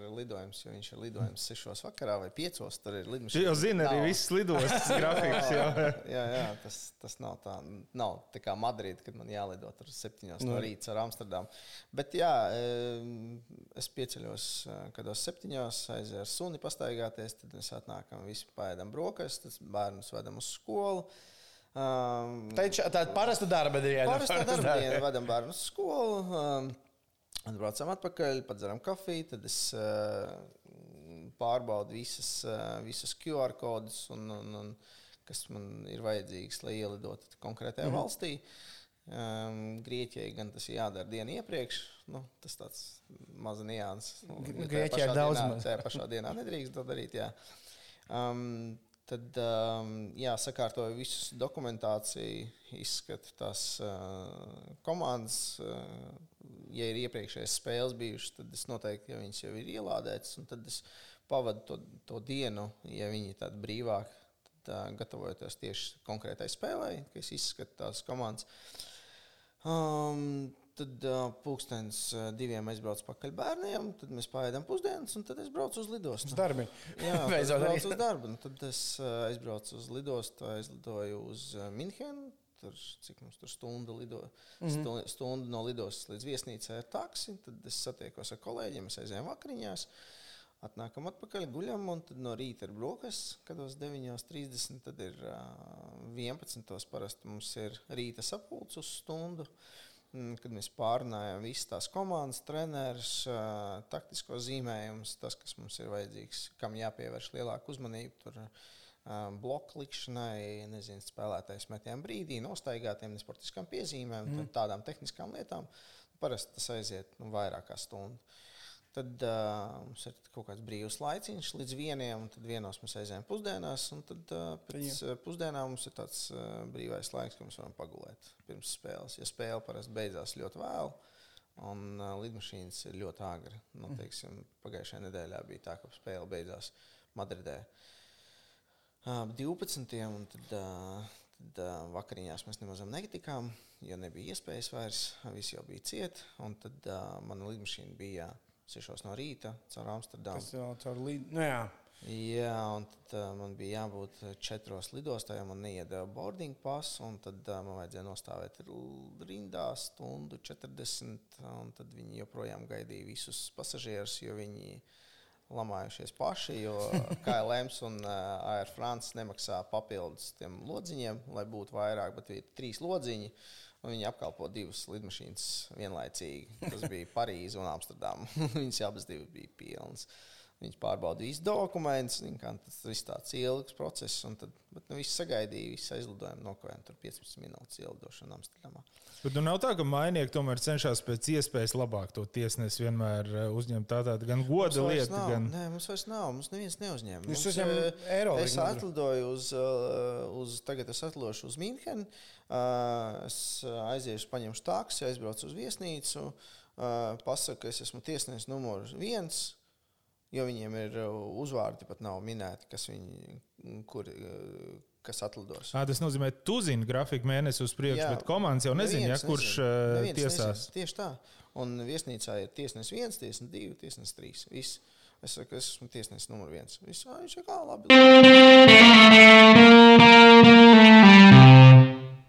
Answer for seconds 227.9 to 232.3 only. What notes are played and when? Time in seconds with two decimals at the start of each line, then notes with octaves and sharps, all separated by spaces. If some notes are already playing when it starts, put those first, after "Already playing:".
Already playing: C4
228.23 C4
228.68 A3
228.80 A#3
228.93 A3
229.11 A3
229.56 A#3
230.00 A#3
230.44 A#3
230.73 A3
231.03 G3
231.32 C3